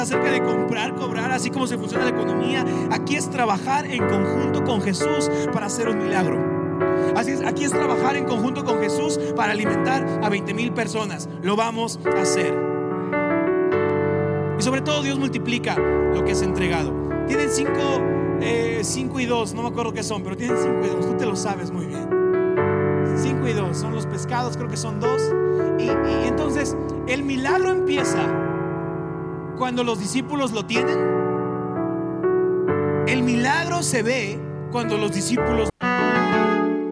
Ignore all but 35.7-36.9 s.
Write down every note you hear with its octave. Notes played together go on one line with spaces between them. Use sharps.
F#3 B3
A3 D4 F#4 A4
F#3 G#4
A3 D4 F#4 A4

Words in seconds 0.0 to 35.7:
acerca de comprar, cobrar, así como se funciona la economía. Aquí es trabajar en conjunto con Jesús para hacer un milagro. Así es, aquí es trabajar en conjunto con Jesús para alimentar a 20 mil personas. Lo vamos a hacer. Y sobre todo Dios multiplica lo que es entregado. Tienen cinco 5 eh, y 2, no me acuerdo qué son, pero tienen 5 y 2, tú te lo sabes muy bien. 5 y 2 son los pescados, creo que son dos. Y, entonces el milagro empieza cuando los discípulos lo tienen. El milagro se ve cuando los discípulos